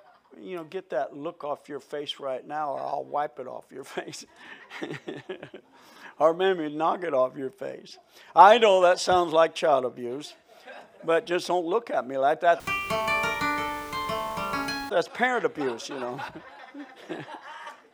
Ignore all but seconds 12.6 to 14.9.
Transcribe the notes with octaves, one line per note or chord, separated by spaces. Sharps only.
G4
A3
D5
A#4
D4
A4
C5
A3
G3
C#4
G#5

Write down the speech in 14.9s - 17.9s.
That's parent abuse, you know.